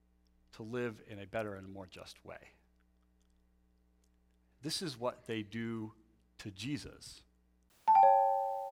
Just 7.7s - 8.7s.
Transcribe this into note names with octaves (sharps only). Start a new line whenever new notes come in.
A5
G5
C#5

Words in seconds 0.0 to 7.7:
to live in a better and more just way. This is what they do to Jesus